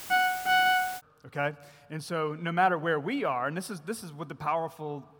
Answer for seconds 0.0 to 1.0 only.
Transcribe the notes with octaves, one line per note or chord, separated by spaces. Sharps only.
F#5
F#5